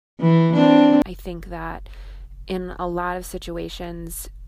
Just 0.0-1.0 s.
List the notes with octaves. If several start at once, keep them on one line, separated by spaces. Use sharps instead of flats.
E3
C4 D4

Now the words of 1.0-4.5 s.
I think that in a lot of situations